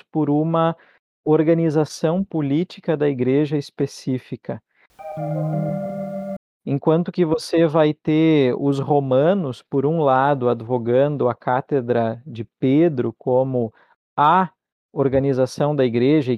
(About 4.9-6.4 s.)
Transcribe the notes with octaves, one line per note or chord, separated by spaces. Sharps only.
D#5 G5
D#3 D5 F5
F5
C5 D#5
G3 D5 F5
G3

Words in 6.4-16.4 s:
Enquanto que você vai ter os romanos, por um lado, advogando a cátedra de Pedro como a organização da igreja e